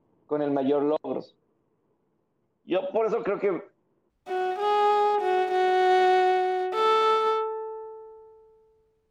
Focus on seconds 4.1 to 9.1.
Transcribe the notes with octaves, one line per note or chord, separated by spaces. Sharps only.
F#4
G#4
F#4
F#4
A4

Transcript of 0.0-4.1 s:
con el mayor logros. Yo por eso creo que,